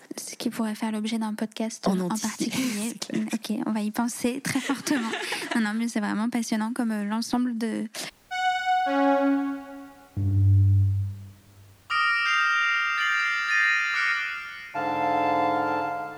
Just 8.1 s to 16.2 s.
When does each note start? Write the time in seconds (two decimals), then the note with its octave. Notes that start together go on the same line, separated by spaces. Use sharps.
8.31 F#5
8.86 C#4
10.17 G2
11.90 D6 D#6 F6 A#6 D7
12.25 G6 C7 E7 F7
12.97 G6 A6 C7 D7 F#7
13.19 C7
13.47 G6 A6 A#6 D#7
13.94 D6 F6 F#6 C#7 D7
14.75 G#2 D3 F5 A5